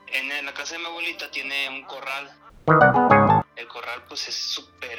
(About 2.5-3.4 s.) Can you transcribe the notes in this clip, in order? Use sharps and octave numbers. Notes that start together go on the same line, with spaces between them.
D#3 E3
C2 D5 F#5
B3 G#4
C#2 G#2 G#4 C#5 G#5
G#1 G#5 A5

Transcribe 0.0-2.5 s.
en la casa de mi abuelita tiene un corral.